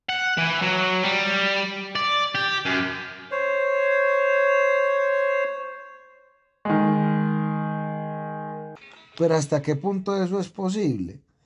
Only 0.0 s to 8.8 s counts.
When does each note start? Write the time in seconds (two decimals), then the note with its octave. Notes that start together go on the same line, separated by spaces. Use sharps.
0.09 F#5
0.38 E3
0.62 F#3
1.05 G3
1.96 D5
2.35 G4
2.65 F#2
3.31 C5 C#5
6.65 D#3 G#3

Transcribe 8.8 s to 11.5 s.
Pero hasta qué punto eso es posible